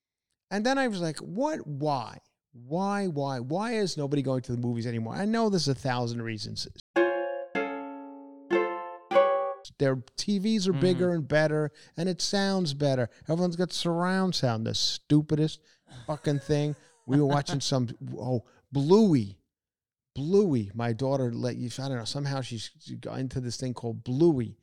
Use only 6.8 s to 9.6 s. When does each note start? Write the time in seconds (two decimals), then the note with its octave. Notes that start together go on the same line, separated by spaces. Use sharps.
6.96 F4 C5 C#5 G#5
7.55 C#4 G#4 A4 F5
8.51 F4 A4 C5
9.11 G4 G#4 B4 C#5